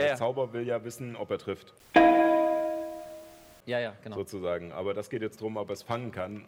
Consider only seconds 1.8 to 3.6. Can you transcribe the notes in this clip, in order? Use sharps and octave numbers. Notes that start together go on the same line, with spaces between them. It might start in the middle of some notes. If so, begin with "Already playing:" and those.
E4 D#5 F5